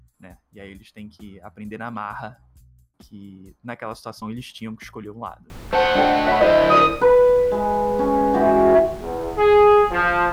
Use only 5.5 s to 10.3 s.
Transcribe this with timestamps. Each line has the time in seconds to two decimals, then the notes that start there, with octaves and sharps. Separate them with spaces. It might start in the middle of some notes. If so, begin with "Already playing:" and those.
5.73 A3 C5 F#5 A5 C#7
5.95 D4 A4 D#5 G5
6.27 C#5 E5 B5
6.41 D3 E4 C5 D#5
6.70 A#4 D5 E5 D#6
7.01 B4
7.51 G#3
7.99 C#4
8.33 E3 G#3 F#4 G4
9.01 E2
9.38 G#4
9.91 F3